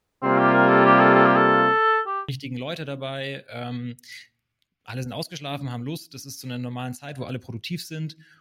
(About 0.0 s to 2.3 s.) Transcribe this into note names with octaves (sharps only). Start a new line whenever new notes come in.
C3 G3 A#3 C4 F4
G4
A#4
A4
G4
A4
A4
G4
A4
G4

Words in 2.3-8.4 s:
richtigen Leute dabei, ähm, alle sind ausgeschlafen, haben Lust. Das ist zu einer normalen Zeit, wo alle produktiv sind